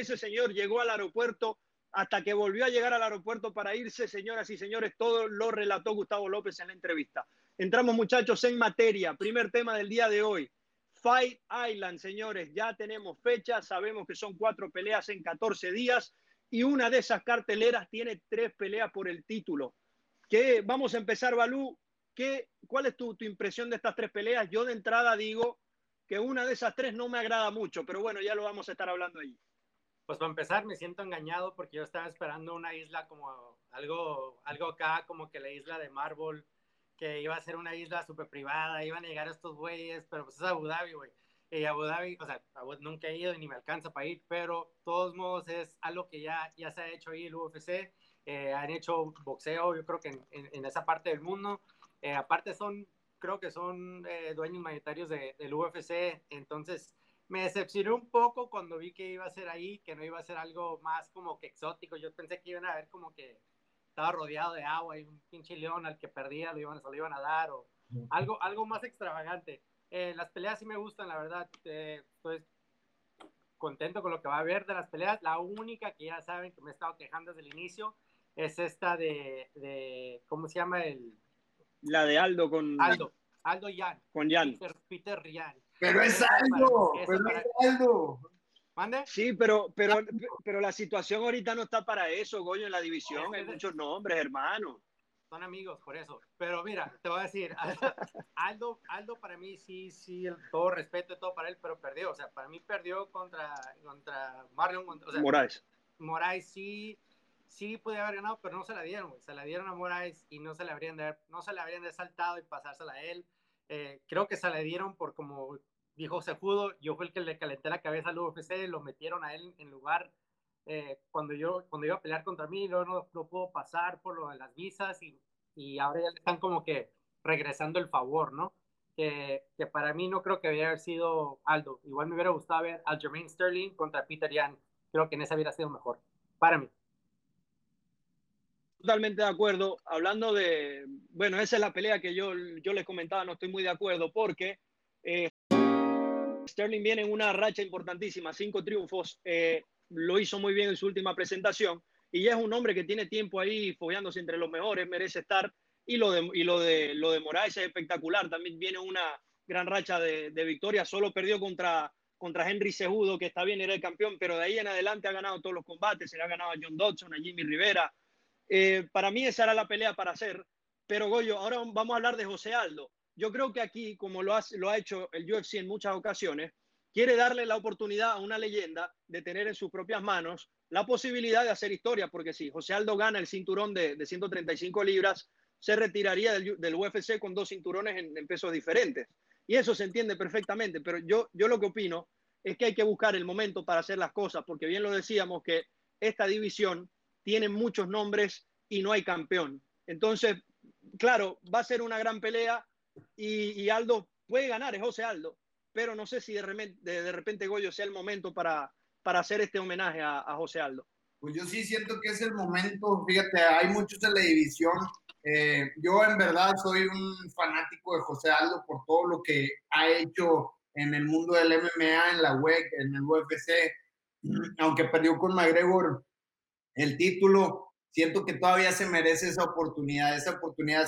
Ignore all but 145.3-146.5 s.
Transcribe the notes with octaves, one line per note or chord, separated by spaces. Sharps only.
A#3 C#4 D#4 G4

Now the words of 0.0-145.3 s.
ese señor llegó al aeropuerto hasta que volvió a llegar al aeropuerto para irse, señoras y señores, todo lo relató Gustavo López en la entrevista. Entramos muchachos en materia. Primer tema del día de hoy. Fight Island, señores, ya tenemos fecha, sabemos que son cuatro peleas en 14 días y una de esas carteleras tiene tres peleas por el título. ¿Qué? Vamos a empezar, Balú. ¿Qué, ¿Cuál es tu, tu impresión de estas tres peleas? Yo de entrada digo que una de esas tres no me agrada mucho, pero bueno, ya lo vamos a estar hablando ahí. Pues para empezar, me siento engañado porque yo estaba esperando una isla como algo, algo acá, como que la isla de Marvel, que iba a ser una isla súper privada, iban a llegar estos güeyes, pero pues es Abu Dhabi, güey. Y Abu Dhabi, o sea, nunca he ido ni me alcanza para ir, pero todos modos es algo que ya, ya se ha hecho ahí el UFC. Eh, han hecho boxeo, yo creo que en, en, esa parte del mundo. Eh, aparte son, creo que son eh, dueños mayoritarios de, del UFC, entonces me decepcioné un poco cuando vi que iba a ser ahí, que no iba a ser algo más como que exótico. Yo pensé que iban a ver como que estaba rodeado de agua y un pinche león al que perdía lo iban, se lo iban a dar o algo, algo más extravagante. Eh, las peleas sí me gustan, la verdad. Eh, estoy contento con lo que va a haber de las peleas. La única que ya saben que me he estado quejando desde el inicio es esta de, de ¿cómo se llama? el La de Aldo con... Aldo, Aldo Con Jan. Peter, Peter Pero es Aldo, pero es Aldo. ¿Mande? Sí, pero, pero, pero la situación ahorita no está para eso, Goyo, en la división. Hay muchos nombres, hermano. Son amigos, por eso. Pero mira, te voy a decir, Aldo, Aldo para mí sí, sí, todo respeto y todo para él, pero perdió. O sea, para mí perdió contra, contra Marlon. O sea, Moraes. Moraes sí, sí puede haber ganado, pero no se la dieron, Se la dieron a Moraes y no se le habrían de, no se le habrían de saltado y pasársela a él. Eh, creo que se la dieron por como dijo Sejudo, yo fui el que le calenté la cabeza al UFC, lo metieron a él en lugar eh, cuando yo cuando iba a pelear contra mí, no, no, puedo pasar por lo de las visas y, y ahora ya le están como que regresando el favor, ¿no? Que, que, para mí no creo que haber sido Aldo. Igual me hubiera gustado ver a Jermaine Sterling contra Peter Yan. Creo que en esa hubiera sido mejor. Para mí. Totalmente de acuerdo. Hablando de, bueno, esa es la pelea que yo, yo les comentaba, no estoy muy de acuerdo porque eh,